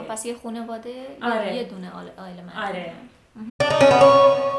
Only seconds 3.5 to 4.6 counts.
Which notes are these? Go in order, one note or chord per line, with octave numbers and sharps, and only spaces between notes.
D4
D#4
C#4
B3
C#5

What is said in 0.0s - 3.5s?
آه پس یه خانواده یا آره. یه دونه عائله مندی. آره.